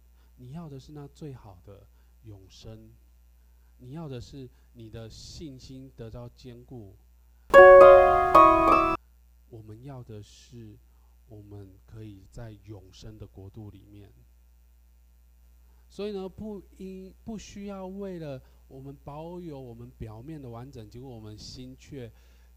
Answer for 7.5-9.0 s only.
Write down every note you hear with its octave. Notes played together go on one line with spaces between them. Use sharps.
F#4 C#5
D#5 F5 C6
E4 D#5 C#6
D6 E6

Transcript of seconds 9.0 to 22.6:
我们要的是，我们可以在永生的国度里面。所以呢，不应不需要为了我们保有我们表面的完整，结果我们心却